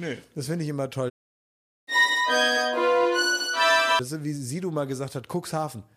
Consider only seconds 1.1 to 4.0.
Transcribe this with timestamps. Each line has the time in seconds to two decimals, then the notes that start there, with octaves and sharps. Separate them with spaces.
1.91 B5 A#6
2.28 B3 D#5 G6 G#6
2.74 F4 B4
3.15 F#6
3.56 E5 B5 D6 E6 G6 A6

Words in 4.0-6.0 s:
Das ist, wie Sido mal gesagt hat, Cuxhaven.